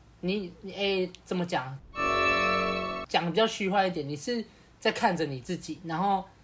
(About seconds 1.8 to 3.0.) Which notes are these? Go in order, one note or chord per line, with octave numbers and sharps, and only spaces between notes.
F#1 D5 E5 C#6 E6